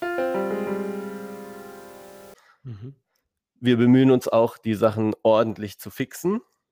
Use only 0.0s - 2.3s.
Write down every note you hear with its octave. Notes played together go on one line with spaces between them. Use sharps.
F4
C4
G3
G#3
G3